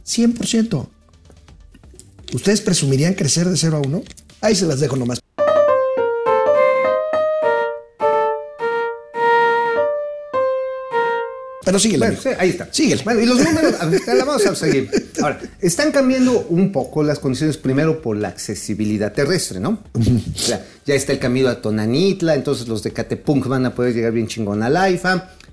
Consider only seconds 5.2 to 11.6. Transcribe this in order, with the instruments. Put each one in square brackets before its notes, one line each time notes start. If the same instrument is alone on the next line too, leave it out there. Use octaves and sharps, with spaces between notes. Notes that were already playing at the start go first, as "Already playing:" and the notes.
[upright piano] D5
D#5
D5
C5
A#4
[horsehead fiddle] A4 [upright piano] C5
[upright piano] D5
[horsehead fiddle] C5
[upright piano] D#5
D#5
[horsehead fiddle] A#4 [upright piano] D5
[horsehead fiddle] A4 [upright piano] D5
[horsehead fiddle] A#4
A#4
[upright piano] D5
C5
[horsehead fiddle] A#4